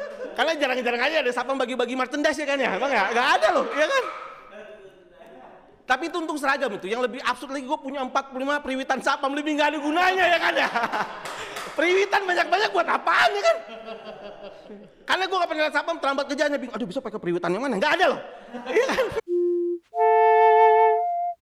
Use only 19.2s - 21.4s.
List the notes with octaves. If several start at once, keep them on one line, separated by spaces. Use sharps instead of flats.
F4
A4 F5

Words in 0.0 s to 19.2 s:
karena jarang-jarang aja ada satpam bagi-bagi merchandise ya kan ya, bang ya? Gak ada loh, ya kan? Tapi itu untung seragam itu. Yang lebih absurd lagi gue punya 45 periwitan sapam lebih nggak ada gunanya ya kan ya. periwitan banyak-banyak buat apaan ya kan? Karena gue gak pernah lihat sapam terlambat kerjanya. Bingung, aduh bisa pakai periwitan yang mana? Nggak ada loh. Iya kan?